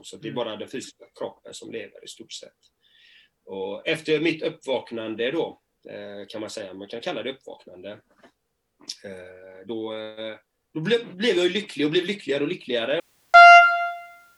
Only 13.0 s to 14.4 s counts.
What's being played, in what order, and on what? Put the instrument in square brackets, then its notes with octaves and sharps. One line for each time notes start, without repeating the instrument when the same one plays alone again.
[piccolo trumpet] F5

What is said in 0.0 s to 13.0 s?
Så det är Mm. bara den fysiska kroppen som lever i stort sett. Och efter mitt uppvaknande då, eh, kan man säga, man kan kalla det uppvaknande, då, då blev, blev jag lycklig och blev lyckligare och lyckligare.